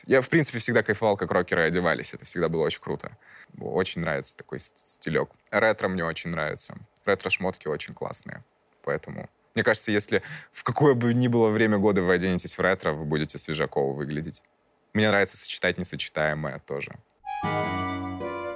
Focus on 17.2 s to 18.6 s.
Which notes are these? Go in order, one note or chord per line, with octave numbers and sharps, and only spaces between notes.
G5 G#5
G#2 D#3 G#3 F#5 B5 D6
F#2 E4
F4 B4 D5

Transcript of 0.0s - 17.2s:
Я, в принципе, всегда кайфовал, как рокеры одевались. Это всегда было очень круто. Очень нравится такой стилек. Ретро мне очень нравится. Ретро-шмотки очень классные. Поэтому, мне кажется, если в какое бы ни было время года вы оденетесь в ретро, вы будете свежаково выглядеть. Мне нравится сочетать несочетаемое тоже.